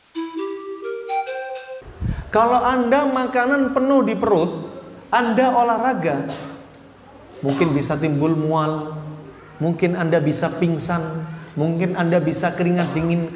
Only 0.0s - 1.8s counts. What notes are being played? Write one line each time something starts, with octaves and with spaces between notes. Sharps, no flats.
E4
G4
A#4
G5
C5
C5